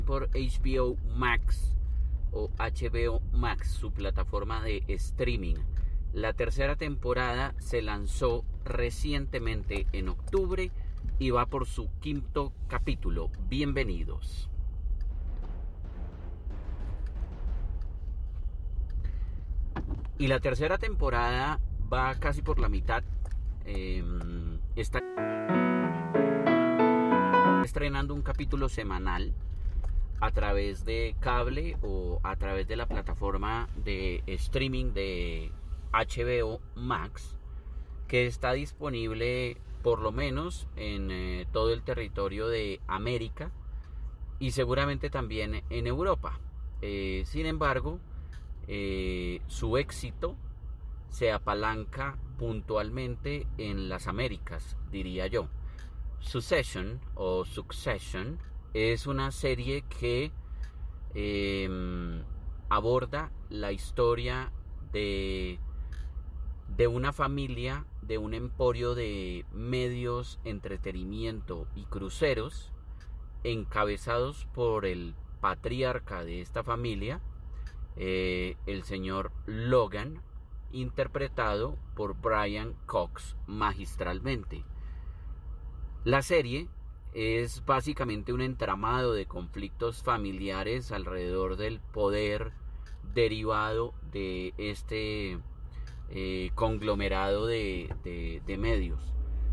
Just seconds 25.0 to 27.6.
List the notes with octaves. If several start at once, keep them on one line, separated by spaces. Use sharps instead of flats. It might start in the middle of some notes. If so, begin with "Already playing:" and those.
Already playing: F#4
A2
F#3 B3
E2
C#3 A3 C#4
B2 E4 E5
B3 A4 A5
F#2 B4 B5
B4 B5
F#3 C#4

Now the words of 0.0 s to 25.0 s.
por HBO Max o HBO Max, su plataforma de streaming. La tercera temporada se lanzó recientemente en octubre y va por su quinto capítulo. Bienvenidos. Y la tercera temporada va casi por la mitad. Em, está